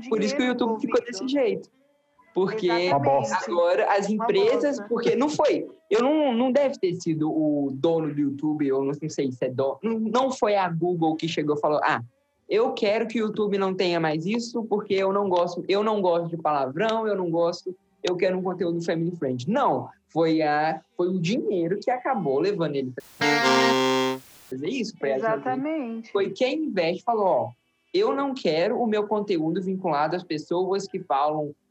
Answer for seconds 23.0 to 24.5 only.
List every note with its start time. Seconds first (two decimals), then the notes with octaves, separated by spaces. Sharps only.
23.22 D3 A#3
23.43 C3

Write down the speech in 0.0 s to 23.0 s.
dinheiro. Por isso que o YouTube envolvido. ficou desse jeito. Porque agora as empresas, porque não foi, eu não, não deve ter sido o dono do YouTube, ou não sei se é dono, não foi a Google que chegou e falou, ah, eu quero que o YouTube não tenha mais isso, porque eu não gosto, eu não gosto de palavrão, eu não gosto, eu quero um conteúdo family friend. Não, foi a foi o dinheiro que acabou levando ele a